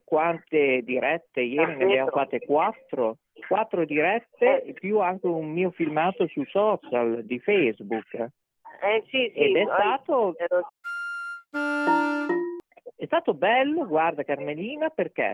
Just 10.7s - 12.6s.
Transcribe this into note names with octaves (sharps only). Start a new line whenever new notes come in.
F6
D4 F6
E4
F4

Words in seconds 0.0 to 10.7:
quante dirette, ieri ne abbiamo fatte quattro, quattro dirette Eh. più anche un mio filmato su social di Facebook. Eh sì, sì, Ed è stato,